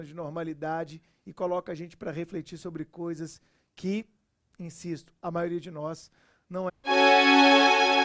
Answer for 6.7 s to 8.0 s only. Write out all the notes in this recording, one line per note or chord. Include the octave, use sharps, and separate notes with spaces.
C#4 F#4 A4 G#5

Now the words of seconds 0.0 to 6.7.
de normalidade e coloca a gente para refletir sobre coisas que, insisto, a maioria de nós não